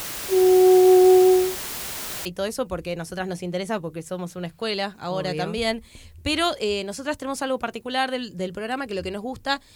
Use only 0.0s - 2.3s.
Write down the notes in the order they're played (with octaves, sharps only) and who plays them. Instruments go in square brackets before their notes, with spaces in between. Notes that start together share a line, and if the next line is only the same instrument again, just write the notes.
[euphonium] F#4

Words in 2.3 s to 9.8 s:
y todo eso, porque a nosotras nos interesa, porque somos una escuela ahora Obvio. también. Pero eh, nosotras tenemos algo particular del, del programa que lo que nos gusta